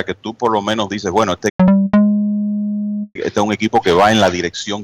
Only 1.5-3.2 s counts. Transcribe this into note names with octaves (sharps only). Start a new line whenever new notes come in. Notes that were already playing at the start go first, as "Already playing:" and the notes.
F#3
G3
G#3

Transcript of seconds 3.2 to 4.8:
este es un equipo que va en la dirección